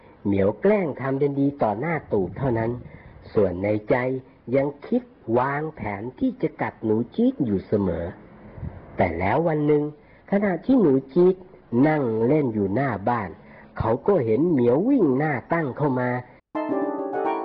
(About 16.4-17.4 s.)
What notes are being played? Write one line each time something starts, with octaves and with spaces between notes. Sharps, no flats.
D#4 A4 D#5 E5 A5 C6
C#4 D4 E4 G4 D5
D4 G#4
G4 C#5
G4 A4 D#5 F#5 G#5
E4 A#4 G5 A5 A#5 C#6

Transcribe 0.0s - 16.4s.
เหมียวแกล้งทำเดนดีต่อหน้าตูบเท่านั้นส่วนในใจยังคิดวางแผนที่จะกัดหนูจี๊ดอยู่เสมอแต่แล้ววันหนึ่งขณะที่หนูจี๊ดนั่งเล่นอยู่หน้าบ้านเขาก็เห็นเหมียววิ่งหน้าตั้งเข้ามา